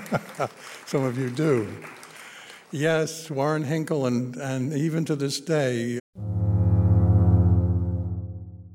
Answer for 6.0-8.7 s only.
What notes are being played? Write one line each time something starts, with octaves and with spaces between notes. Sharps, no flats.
F2 G#2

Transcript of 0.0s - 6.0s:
Some of you do. Yes, Warren Hinckle, and, and even to this day,